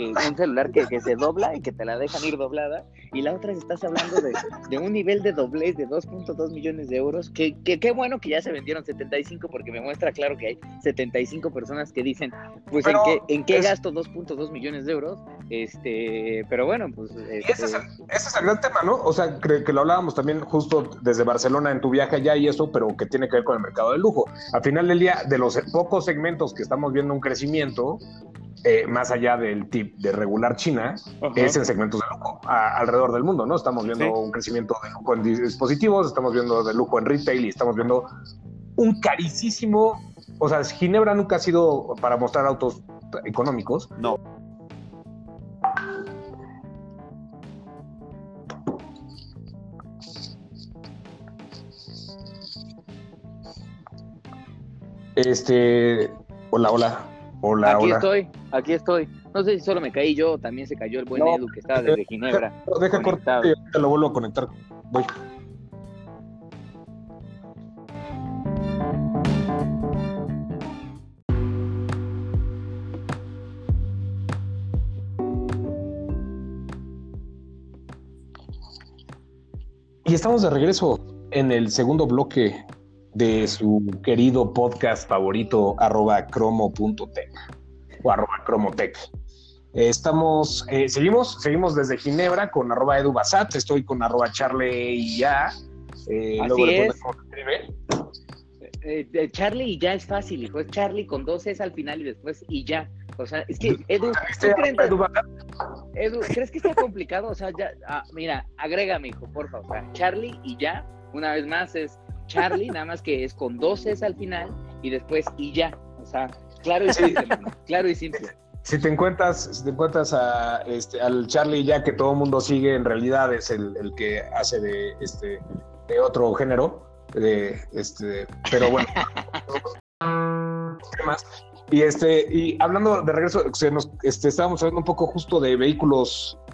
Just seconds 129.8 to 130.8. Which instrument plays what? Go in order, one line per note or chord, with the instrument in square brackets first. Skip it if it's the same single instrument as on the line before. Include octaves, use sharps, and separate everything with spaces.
[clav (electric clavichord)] E3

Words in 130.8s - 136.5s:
Y este, y hablando de regreso, nos, este, estábamos hablando un poco justo de vehículos